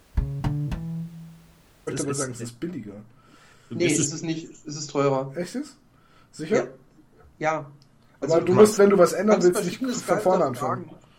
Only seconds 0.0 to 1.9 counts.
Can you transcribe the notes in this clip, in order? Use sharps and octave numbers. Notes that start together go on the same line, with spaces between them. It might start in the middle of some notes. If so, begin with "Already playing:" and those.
C#3
D3
E3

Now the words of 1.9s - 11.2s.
es ist, aber es, sagen, es ist billiger. Nee, es ist ist es nicht. Es ist teurer. Echt ist? Sicher? Ja. Ja. Also aber du musst, wenn du was ändern willst, nicht von vorne anfangen.